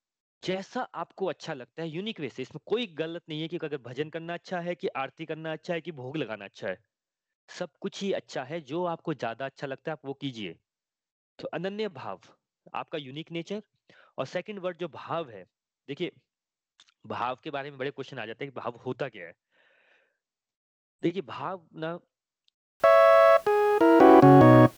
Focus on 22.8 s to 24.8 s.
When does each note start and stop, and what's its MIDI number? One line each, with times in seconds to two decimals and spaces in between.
22.84 23.36 73
22.84 23.36 76
23.47 23.78 68
23.81 23.99 64
23.81 23.99 70
24.00 24.20 61
24.00 24.20 64
24.00 24.20 66
24.00 24.20 67
24.00 24.20 71
24.22 24.41 49
24.22 24.41 61
24.22 24.41 66
24.41 24.66 47
24.41 24.66 63
24.41 24.66 73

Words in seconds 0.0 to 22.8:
जैसा आपको अच्छा लगता है यूनिक वे से। इसमें कोई गलत नहीं है कि अगर भजन करना अच्छा है, कि आरती करना अच्छा है, कि भोग लगाना अच्छा है। सब कुछ ही अच्छा है, जो आपको ज़्यादा अच्छा लगता है, आप वो कीजिए। तो अनन्य भाव, आपका यूनिक नेचर और सेकंड वर्ड जो भाव है, देखिए भाव के बारे में बड़े क्वेश्चन आ जाते हैं कि भाव होता क्या है। देखिए, भाव ना,